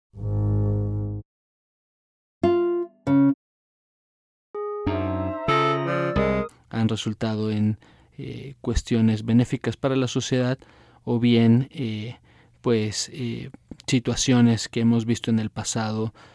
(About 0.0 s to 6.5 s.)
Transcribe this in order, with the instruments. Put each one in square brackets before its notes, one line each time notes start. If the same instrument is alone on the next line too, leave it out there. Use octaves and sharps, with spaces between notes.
[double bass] G#1 G#2
[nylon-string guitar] F4
C#3
[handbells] G#4
[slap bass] F#2 [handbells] D4 D#4 [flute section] C5 E5 A#5
[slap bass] C#3 [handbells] F4 D#6 A#6 [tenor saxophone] A4
[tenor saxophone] F3 [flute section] D5 E6
[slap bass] C2 [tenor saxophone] G#3 [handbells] A#4 D#6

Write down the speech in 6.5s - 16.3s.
han resultado en eh, cuestiones benéficas para la sociedad o bien pues situaciones que hemos visto en el pasado